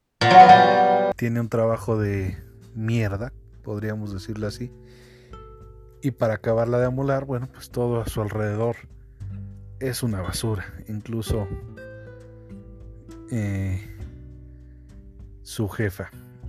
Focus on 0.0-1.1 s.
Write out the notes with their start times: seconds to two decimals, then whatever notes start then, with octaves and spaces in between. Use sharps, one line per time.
0.21 A#2
0.31 F#3
0.40 B3
0.49 G3